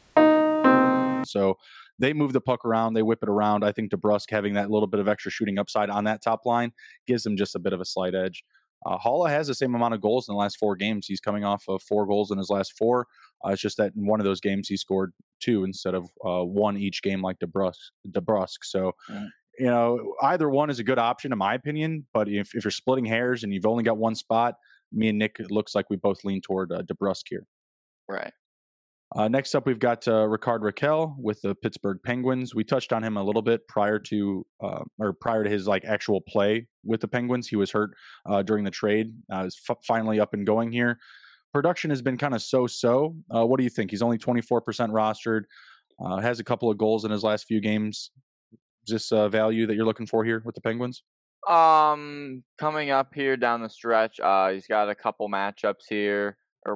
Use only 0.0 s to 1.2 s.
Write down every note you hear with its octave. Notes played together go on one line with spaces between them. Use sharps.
D#4
C4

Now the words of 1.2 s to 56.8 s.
So they move the puck around, they whip it around. I think DeBrusk having that little bit of extra shooting upside on that top line gives them just a bit of a slight edge. Uh, Haula has the same amount of goals in the last four games. He's coming off of four goals in his last four. Uh, it's just that in one of those games he scored two instead of uh, one each game like DeBrusque. DeBrusk. So mm you know, either one is a good option in my opinion. But if, if you're splitting hairs and you've only got one spot, me and Nick, it looks like we both lean toward uh, DeBrusk here. Right. Uh, next up, we've got uh, Rickard Rakell with the Pittsburgh Penguins. We touched on him a little bit prior to, uh, or prior to his like actual play with the Penguins. He was hurt uh, during the trade. Uh, is f- finally up and going here. Production has been kind of so-so. Uh, what do you think? He's only 24% rostered. Uh, has a couple of goals in his last few games this uh, value that you're looking for here with the Penguins? Um, coming up here down the stretch, uh, he's got a couple matchups here, or